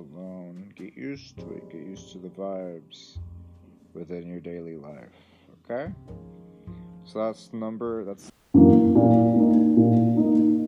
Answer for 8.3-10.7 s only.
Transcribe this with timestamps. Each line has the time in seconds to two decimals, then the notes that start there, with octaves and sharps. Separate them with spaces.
8.54 F#2 E3 A#3
8.95 A#2
9.36 A#3 D#4
9.77 A#2
10.17 A#3 D#4